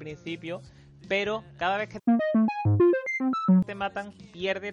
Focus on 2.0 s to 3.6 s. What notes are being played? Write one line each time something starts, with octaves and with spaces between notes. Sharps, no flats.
A#3
D#5
A3
G#5
G#2
F4
C5
C7
C4
E6
F#3